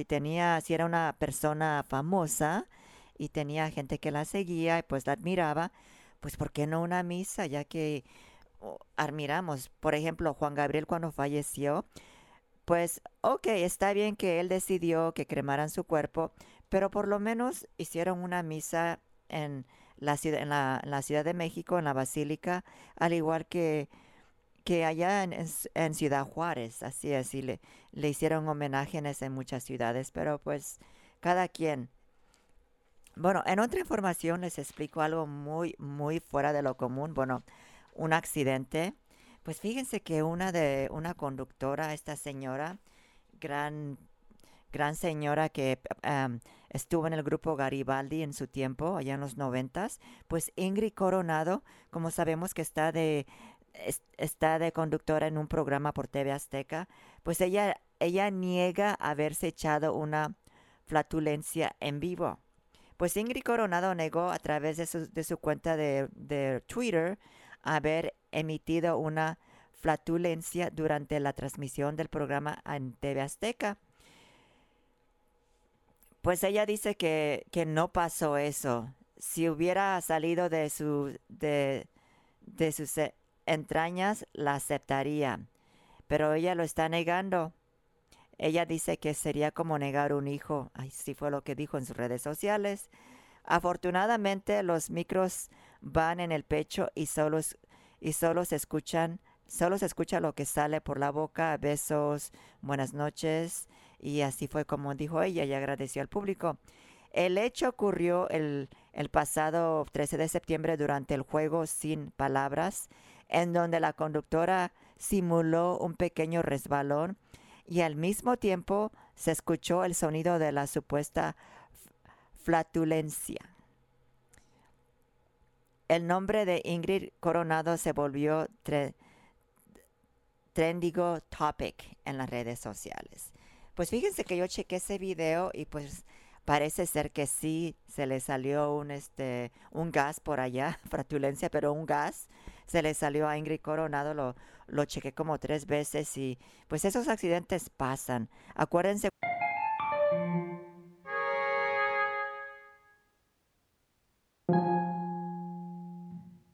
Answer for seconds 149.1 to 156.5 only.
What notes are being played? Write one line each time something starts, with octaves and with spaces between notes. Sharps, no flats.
F5
G#5
A5
D6
D5
F3
G#4 A#4 C#5
F3 G#5